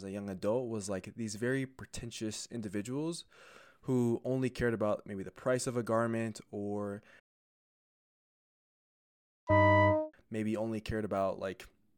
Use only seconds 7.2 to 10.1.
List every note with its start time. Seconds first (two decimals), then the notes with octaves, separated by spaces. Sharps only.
9.50 G2 D#4 B5